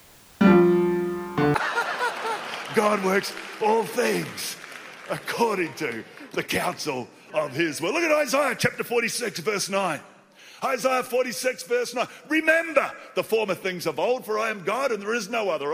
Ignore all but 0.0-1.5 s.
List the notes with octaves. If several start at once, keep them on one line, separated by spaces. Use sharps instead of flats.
G3
F3
D3